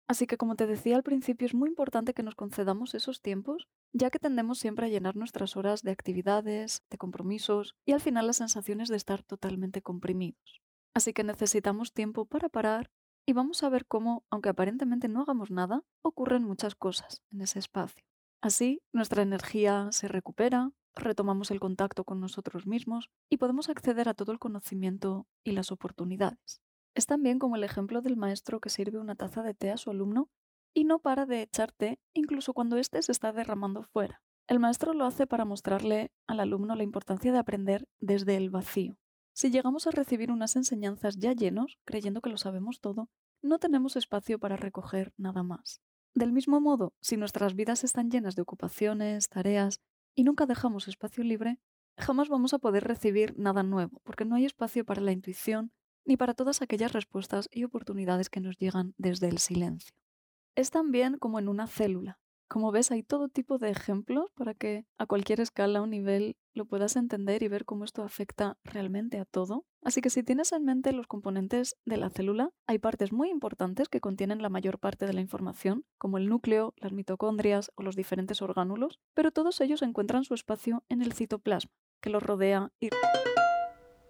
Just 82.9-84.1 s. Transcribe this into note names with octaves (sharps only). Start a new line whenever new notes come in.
B4
F5
C5
B4
F5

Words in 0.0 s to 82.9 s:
Así que como te decía al principio, es muy importante que nos concedamos esos tiempos, ya que tendemos siempre a llenar nuestras horas de actividades, de compromisos y al final las sensaciones de estar totalmente comprimidos. Así que necesitamos tiempo para parar y vamos a ver cómo, aunque aparentemente no hagamos nada, ocurren muchas cosas en ese espacio. Así, nuestra energía se recupera, retomamos el contacto con nosotros mismos y podemos acceder a todo el conocimiento y las oportunidades. Es también como el ejemplo del maestro que sirve una taza de té a su alumno y no para de echar té incluso cuando éste se está derramando fuera. El maestro lo hace para mostrarle al alumno la importancia de aprender desde el vacío. Si llegamos a recibir unas enseñanzas ya llenos, creyendo que lo sabemos todo, no tenemos espacio para recoger nada más. Del mismo modo, si nuestras vidas están llenas de ocupaciones, tareas, y nunca dejamos espacio libre, jamás vamos a poder recibir nada nuevo, porque no hay espacio para la intuición ni para todas aquellas respuestas y oportunidades que nos llegan desde el silencio. Es también como en una célula. Como ves, hay todo tipo de ejemplos para que a cualquier escala o nivel lo puedas entender y ver cómo esto afecta realmente a todo. Así que si tienes en mente los componentes de la célula, hay partes muy importantes que contienen la mayor parte de la información, como el núcleo, las mitocondrias o los diferentes orgánulos, pero todos ellos encuentran su espacio en el citoplasma, que los rodea y